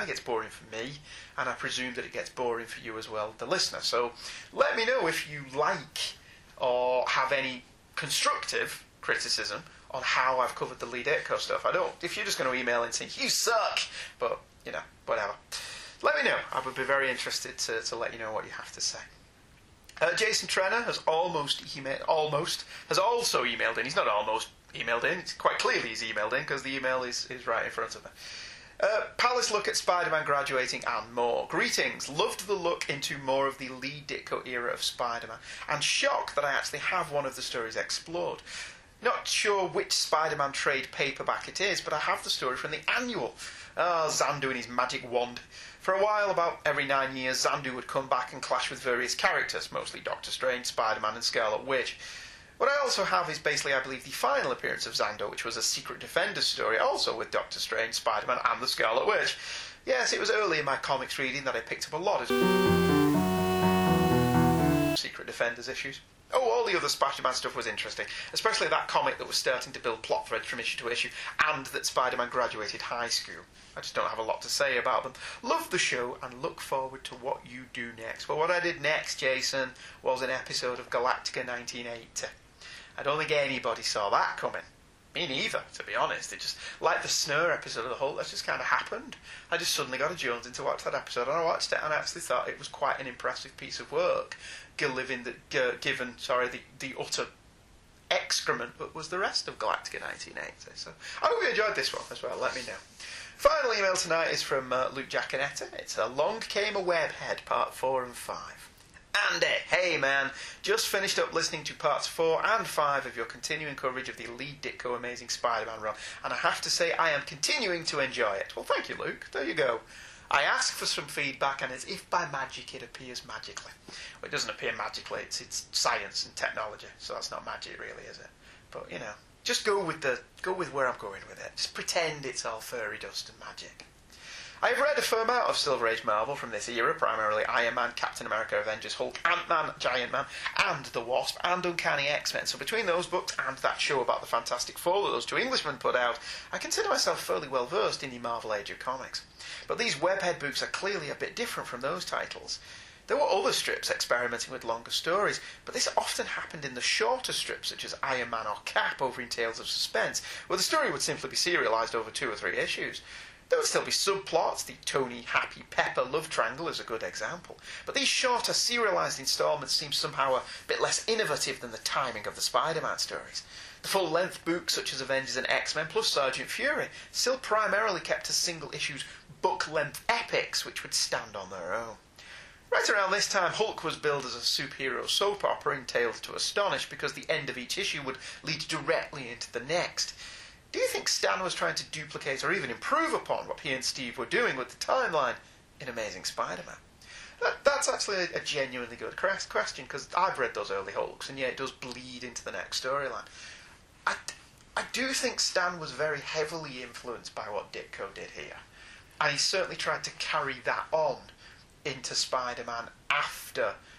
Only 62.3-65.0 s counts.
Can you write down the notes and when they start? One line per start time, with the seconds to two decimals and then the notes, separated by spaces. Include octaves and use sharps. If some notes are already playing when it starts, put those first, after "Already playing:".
Already playing: B3 G4
62.41 F#3
62.66 F2
62.89 D3
63.14 F#2 F#4
63.37 F#2
63.62 F#2
63.86 E2
64.10 B2
64.34 E2
64.58 D3 E4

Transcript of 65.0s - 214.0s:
Secret Defenders issues. Oh, all the other Spider Man stuff was interesting, especially that comic that was starting to build plot threads from issue to issue, and that Spider Man graduated high school. I just don't have a lot to say about them. Love the show and look forward to what you do next. Well, what I did next, Jason, was an episode of Galactica 1980. I don't think anybody saw that coming. Me neither, to be honest. It just, like the Snur episode of The Hulk, that just kind of happened. I just suddenly got a Jones in to watch that episode, and I watched it and I actually thought it was quite an impressive piece of work, given, the, given sorry, the, the utter excrement that was the rest of Galactica 1980. So I hope you enjoyed this one as well. Let me know. Final email tonight is from uh, Luke Jacanetta. It's a long Came a Webhead, part 4 and 5. Hey man, just finished up listening to parts 4 and 5 of your continuing coverage of the Lee Ditko Amazing Spider Man run, and I have to say I am continuing to enjoy it. Well, thank you, Luke. There you go. I asked for some feedback, and as if by magic, it appears magically. Well, it doesn't appear magically, it's, it's science and technology, so that's not magic, really, is it? But, you know, just go with the go with where I'm going with it. Just pretend it's all fairy dust and magic. I've read a fair amount of Silver Age Marvel from this era, primarily Iron Man, Captain America, Avengers, Hulk, Ant Man, Giant Man, and The Wasp, and Uncanny X Men. So between those books and that show about the Fantastic Four that those two Englishmen put out, I consider myself fairly well versed in the Marvel Age of comics. But these Webhead books are clearly a bit different from those titles. There were other strips experimenting with longer stories, but this often happened in the shorter strips, such as Iron Man or Cap over in Tales of Suspense, where the story would simply be serialised over two or three issues. There would still be subplots. The Tony, Happy, Pepper love triangle is a good example. But these shorter, serialised instalments seem somehow a bit less innovative than the timing of the Spider Man stories. The full length books, such as Avengers and X Men plus Sergeant Fury, still primarily kept as single issues, book length epics which would stand on their own. Right around this time, Hulk was billed as a superhero soap opera in Tales to Astonish because the end of each issue would lead directly into the next. Do you think Stan was trying to duplicate or even improve upon what he and Steve were doing with the timeline in Amazing Spider Man? That, that's actually a, a, genuinely good question because I've read those early Hulks and yeah, it does bleed into the next storyline. I, I do think Stan was very heavily influenced by what Ditko did here, and he certainly tried to carry that on into Spider Man after